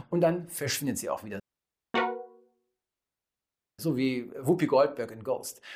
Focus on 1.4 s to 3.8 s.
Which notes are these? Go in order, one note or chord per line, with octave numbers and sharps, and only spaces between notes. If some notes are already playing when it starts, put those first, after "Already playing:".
A#3 F#4 A#4 B4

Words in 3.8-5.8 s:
So wie Whoopi Goldberg in Ghost.